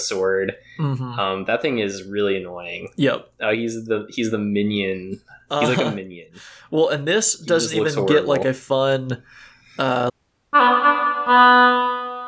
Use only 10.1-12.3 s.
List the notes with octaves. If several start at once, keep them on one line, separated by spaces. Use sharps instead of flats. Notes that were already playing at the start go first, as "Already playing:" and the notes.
D4
B3
D4
B3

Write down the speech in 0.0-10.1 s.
sword. Mhm. Um, that thing is really annoying. Yep. Uh, he's the he's the minion. He's like Uh-huh. a minion. Well, and this doesn't even get like a fun, uh,